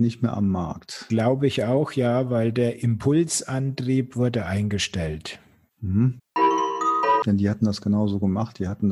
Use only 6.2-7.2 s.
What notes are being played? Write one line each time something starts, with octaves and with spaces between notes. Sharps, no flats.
E4 G4 A#4 B5
C#6
C6
D#6
F4 A4 C#5 B5